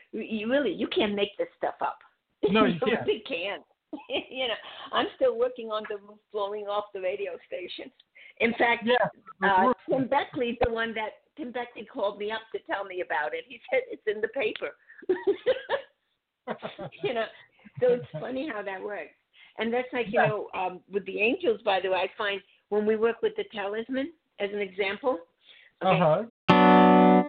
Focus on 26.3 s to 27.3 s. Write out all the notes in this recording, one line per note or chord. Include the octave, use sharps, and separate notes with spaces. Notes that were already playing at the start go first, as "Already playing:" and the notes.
F#3 B3 D4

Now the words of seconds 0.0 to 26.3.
you really you can't make this stuff up. No, you you can't. really can't. you know, I'm still working on the roof blowing off the radio station. In fact, Yeah, uh, Tim Beckley's the one that Tim Beckley called me up to tell me about it. He said it's in the paper. you know, so it's funny how that works. And that's like, you know, um, with the angels, by the way, I find when we work with the talisman, as an example, okay, Uh-huh.